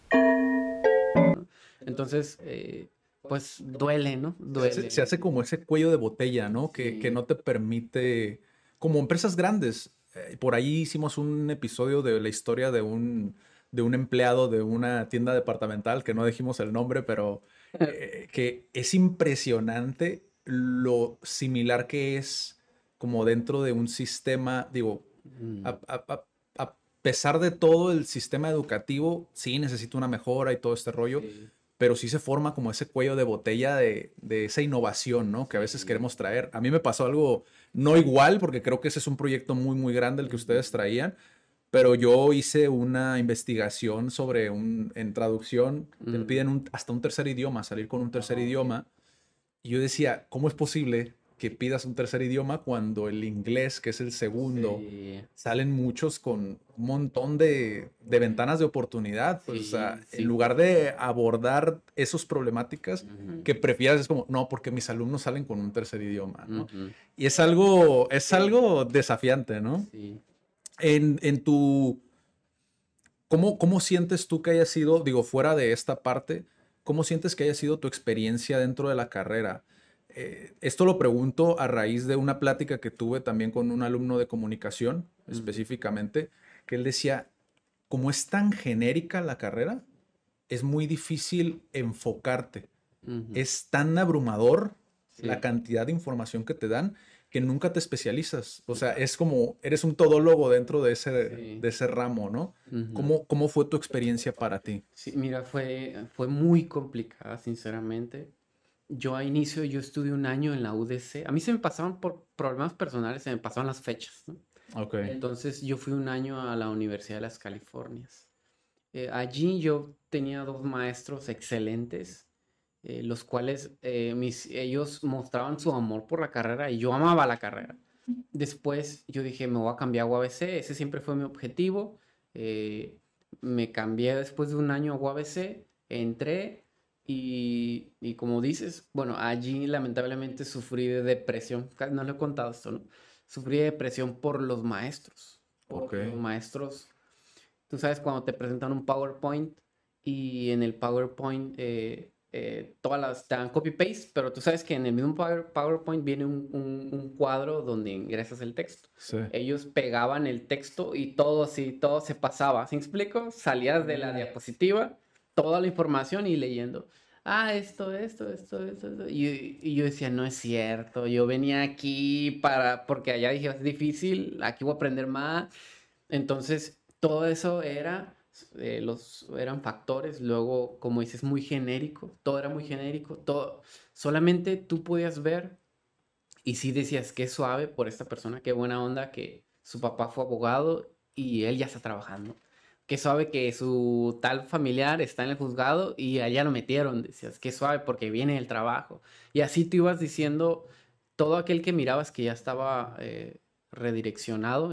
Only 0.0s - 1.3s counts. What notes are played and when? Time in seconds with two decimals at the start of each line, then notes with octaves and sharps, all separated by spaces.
0.11 C4 A#4 E5 A#6
0.84 A4 C5
1.15 E3 F3 A#3 C#4 C#5 D5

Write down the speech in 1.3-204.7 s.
¿no? Entonces, eh, pues duele, ¿no? Duele. Se, se hace como ese cuello de botella, ¿no? Que, Sí. que no te permite, como empresas grandes. eh, por ahí hicimos un episodio de la historia de un, de un empleado de una tienda departamental, que no dijimos el nombre, pero eh, que es impresionante lo similar que es como dentro de un sistema, digo, Mm, a, a- a- a pesar de todo el sistema educativo, sí necesita una mejora y todo este rollo, sí. pero sí se forma como ese cuello de botella de, de esa innovación, ¿no? Que a veces queremos traer. A mí me pasó algo no igual, porque creo que ese es un proyecto muy, muy grande el que ustedes traían, pero yo hice una investigación sobre un, en traducción, te Mm. piden un- hasta un tercer idioma, salir con un tercer idioma, y yo decía, ¿cómo es posible que pidas un tercer idioma cuando el inglés, que es el segundo, Sí. salen muchos con un montón de, de ventanas de oportunidad. Pues, Sí, o sea, sí. en lugar de abordar esas problemáticas Ujú. que prefieras, es como, no, porque mis alumnos salen con un tercer idioma, ¿no? Ujú. Y es algo, es algo desafiante, ¿no? Sí. En, en tu... ¿cómo, ¿Cómo sientes tú que haya sido, digo, fuera de esta parte, cómo sientes que haya sido tu experiencia dentro de la carrera? Eh, esto lo pregunto a raíz de una plática que tuve también con un alumno de comunicación, específicamente, que él decía, como es tan genérica la carrera, es muy difícil enfocarte. Es tan abrumador Sí. la cantidad de información que te dan que nunca te especializas. O sea, es como, eres un todólogo dentro de ese, Sí. de ese ramo, ¿no? ¿Cómo, ¿Cómo fue tu experiencia para ti? Sí, mira, fue, fue muy complicada, sinceramente. Yo a inicio, yo estudié un año en la UDC. A mí se me pasaban por problemas personales, se me pasaban las fechas, ¿no? Ok. Entonces yo fui un año a la Universidad de las Californias. Eh, allí yo tenía dos maestros excelentes, eh, los cuales eh, mis, ellos mostraban su amor por la carrera y yo amaba la carrera. Después yo dije, me voy a cambiar a UABC, ese siempre fue mi objetivo. Eh, me cambié después de un año a UABC, entré y, y como dices, bueno, allí lamentablemente sufrí de depresión. No le he contado esto, ¿no? Sufrí de depresión por los maestros. Por Ok. los maestros. Tú sabes, cuando te presentan un PowerPoint y en el PowerPoint eh, eh, todas las te dan copy-paste, pero tú sabes que en el mismo PowerPoint viene un, un, cuadro donde ingresas el texto. Ellos pegaban el texto y todo así, todo se pasaba. ¿Sí explico? Salías de la diapositiva, toda la información y leyendo. Ah, esto, esto, esto, esto. Y, y, yo decía, no es cierto. Yo venía aquí para, porque allá dije, es difícil, aquí voy a aprender más. Entonces, todo eso era eh, los, eran factores, luego, como dices, muy genérico, todo era muy genérico, todo, solamente tú podías ver y sí decías, qué suave por esta persona, qué buena onda que su papá fue abogado y él ya está trabajando. Qué suave que su tal familiar está en el juzgado y allá lo metieron. Decías, qué suave porque viene el trabajo. Y así tú ibas diciendo, todo aquel que mirabas que ya estaba eh, redireccionado